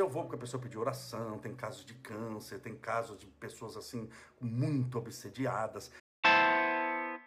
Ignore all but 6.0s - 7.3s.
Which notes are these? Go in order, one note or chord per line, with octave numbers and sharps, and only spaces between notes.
B3 E4 C5 A5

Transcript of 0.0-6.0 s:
eu vou porque a pessoa pediu oração, tem casos de câncer, tem casos de pessoas assim muito obsediadas